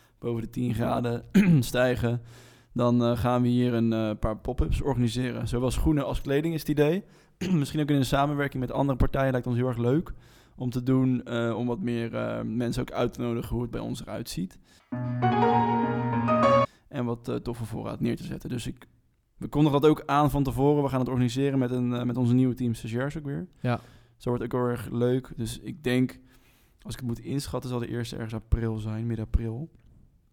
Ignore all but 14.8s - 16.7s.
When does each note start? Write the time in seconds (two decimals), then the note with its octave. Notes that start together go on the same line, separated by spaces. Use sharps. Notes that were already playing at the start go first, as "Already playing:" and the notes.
14.92 B2
15.22 A#2 F#4 F#5
15.32 G#4 G#5
15.42 A#4 A#5
15.52 A#2
15.83 B2
16.13 A#2
16.28 D#5 D#6
16.43 B2 C#5 C#6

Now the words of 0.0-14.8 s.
boven de 10 graden stijgen, dan gaan we hier een paar pop-ups organiseren. Zowel schoenen als kleding is het idee. Misschien ook in een samenwerking met andere partijen lijkt ons heel erg leuk om te doen, eh, om wat meer eh, mensen ook uit te nodigen hoe het bij ons eruit ziet.